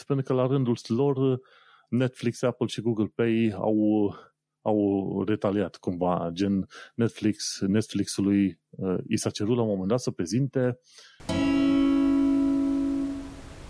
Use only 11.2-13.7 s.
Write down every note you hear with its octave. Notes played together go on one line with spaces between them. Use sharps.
C#4 E4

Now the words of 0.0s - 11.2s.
pentru că la rândul lor Netflix, Apple și Google Pay au, au retaliat cumva, gen Netflix, Netflix-ului uh, i s-a cerut la un moment dat să prezinte